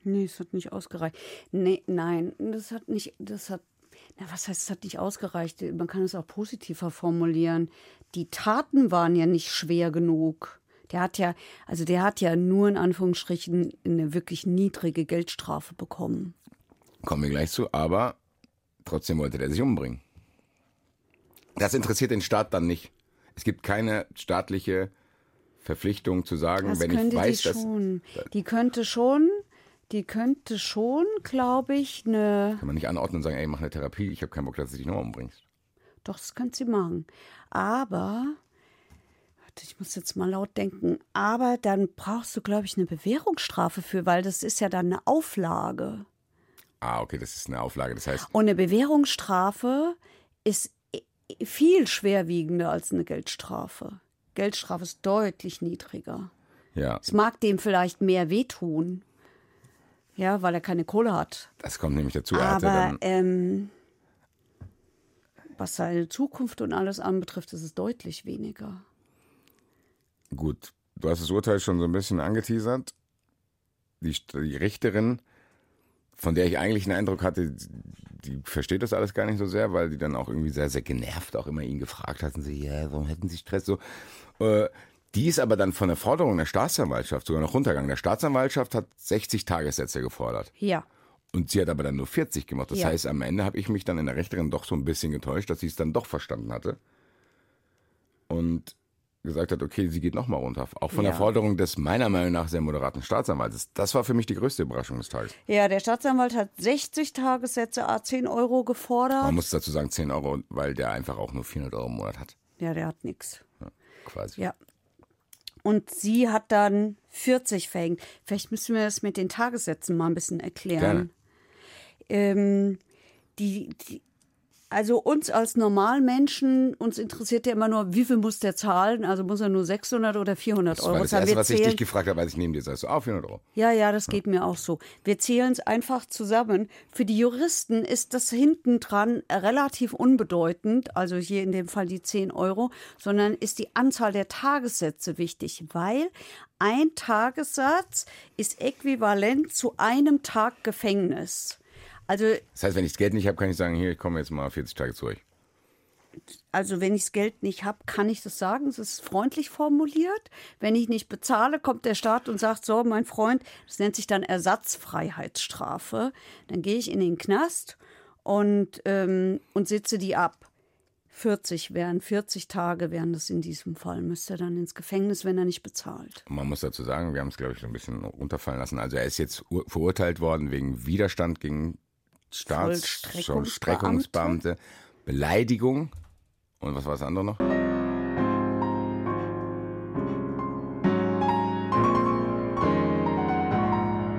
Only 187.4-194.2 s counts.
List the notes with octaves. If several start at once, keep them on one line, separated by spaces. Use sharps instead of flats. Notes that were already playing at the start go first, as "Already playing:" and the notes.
Already playing: C2 C3 F3 C#5
D#5
G#2 F3 C4
A#5
G#1 G#2 F3 C4 C#6
C2 C3 F3 G#3 C#4
C6
G#2 F#3 C#4
G#5
A#5
A#1 A#2 G#3 C4 C6
C#6
C6
C#6
C#6
F2 D#3 G#3 C#4 C6
A#5
F#5
F#5
F#5
A#1 G#2 F3 F#5
C#6
C6
A#5